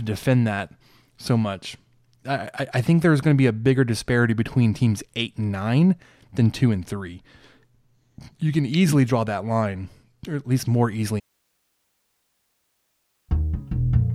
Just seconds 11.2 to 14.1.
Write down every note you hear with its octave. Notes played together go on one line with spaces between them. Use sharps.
D#2
C#3
E1
F2 A#2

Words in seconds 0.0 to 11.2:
to defend that so much. I, I think there's going to be a bigger disparity between teams eight and nine than two and three. You can easily draw that line, or at least more easily